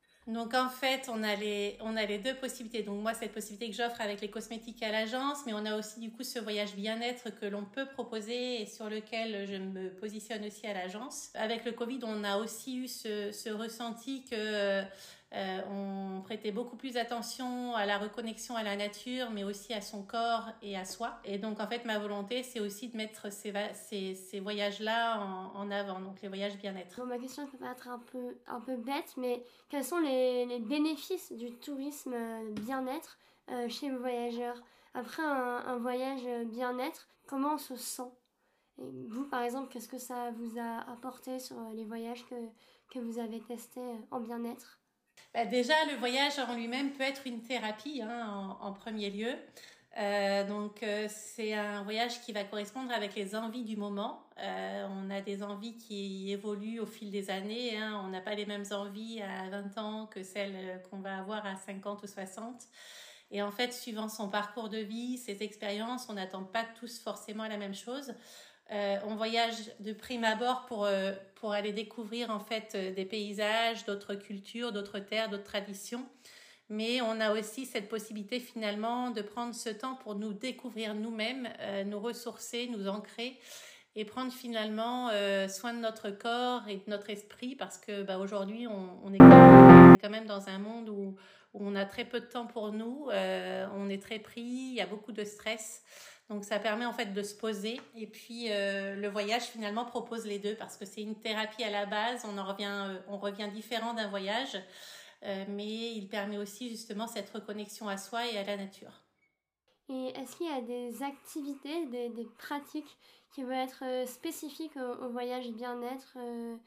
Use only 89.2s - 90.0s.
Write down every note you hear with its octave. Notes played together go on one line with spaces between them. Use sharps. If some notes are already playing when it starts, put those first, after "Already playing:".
Already playing: C2 C3 F3 C4
C4
C3
F3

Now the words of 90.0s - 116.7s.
quand même dans un monde où, où, on a très peu de temps pour nous, on est très pris, il y a beaucoup de stress. Donc ça permet en fait de se poser. Et puis euh, le voyage finalement propose les deux parce que c'est une thérapie à la base, on en revient euh, on revient différent d'un voyage. Euh, mais il permet aussi justement cette reconnexion à soi et à la nature. Et est-ce qu'il y a des activités, des, pratiques qui vont être spécifiques au voyage bien-être